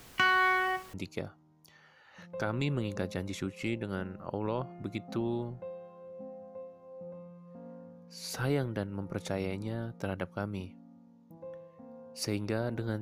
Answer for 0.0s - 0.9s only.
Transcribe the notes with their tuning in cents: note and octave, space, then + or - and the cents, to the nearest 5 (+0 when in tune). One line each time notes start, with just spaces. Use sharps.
F#4 +10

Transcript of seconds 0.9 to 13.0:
3. Kami mengikat janji suci dengan Allah begitu sayang dan mempercayainya terhadap kami. Sehingga dengan